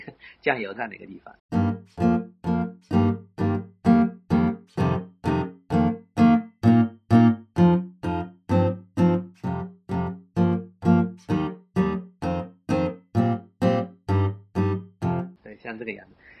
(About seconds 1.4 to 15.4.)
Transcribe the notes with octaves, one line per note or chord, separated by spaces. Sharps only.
G2 G3 A#3 D#4
F2 F3 A#3
F2 F3 A#3
G2 D#3 G3 A#3 D#4
G2 D#3 G3 A#3 D#4
F2 D#3 G3 A#3
F2 D#3 G3 A#3
F2 C3 D#3 G3 D#4
F2 C3 D#3 G3 D#4
F2 D#3 A#3
F2 D#3 A#3
A#2 A#3 D#4
A#2 A#3 D#4
F2 F3 D#4
F2 F3 D#4
G2 F3 C4 D#4
G2 F3 C4 D#4
F2 C3 G3
F2 C3 G3
G2 F3 A#3
G2 F3 A#3
D#2 D#3 G3 D#4
D#2 D#3 G3 D#4
F2 D#3 C4 D#4
F2 D#3 C4 D#4
A#2 G3 C4
A#2 G3 C4
G2 G3 D#4
G2 G3 D#4
F2 C3 F3